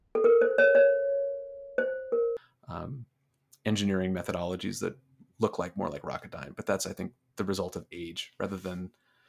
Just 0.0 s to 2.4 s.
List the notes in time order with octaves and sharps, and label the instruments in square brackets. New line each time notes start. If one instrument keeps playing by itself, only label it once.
[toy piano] A4
A#4
C5
C#5
C#5
C5
A#4